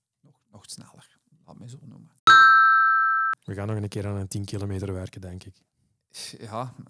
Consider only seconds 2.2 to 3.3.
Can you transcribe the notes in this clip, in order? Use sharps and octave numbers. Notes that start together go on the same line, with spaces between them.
E6 G6